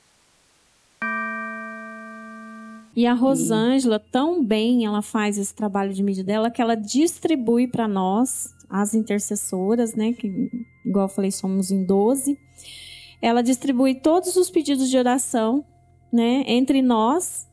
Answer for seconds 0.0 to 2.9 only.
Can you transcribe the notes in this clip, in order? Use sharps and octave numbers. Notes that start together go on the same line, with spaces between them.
A3 D6 G6 A#6 D7